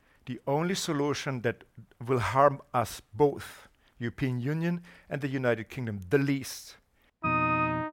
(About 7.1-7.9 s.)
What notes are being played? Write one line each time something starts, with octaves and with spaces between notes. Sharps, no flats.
F2 B2 D#4 D#6